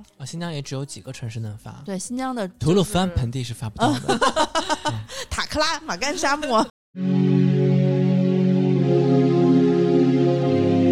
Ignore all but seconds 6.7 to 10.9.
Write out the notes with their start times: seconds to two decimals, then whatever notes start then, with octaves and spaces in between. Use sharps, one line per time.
6.94 C#3 F#3 C#4
8.70 C#3 F3 C4 F4 G#4
10.45 G#2 F3 G#3 C4 F4